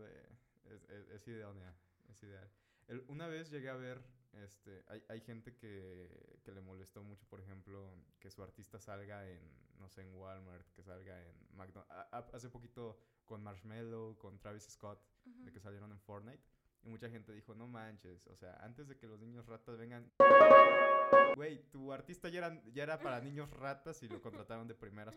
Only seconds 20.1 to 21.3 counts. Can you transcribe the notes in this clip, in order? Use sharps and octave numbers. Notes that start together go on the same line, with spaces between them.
C#5
C#5
D#5
C#5
C#5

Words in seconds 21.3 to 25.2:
güey, tu artista ya era, ya era para niños ratas y lo contrataron de primeras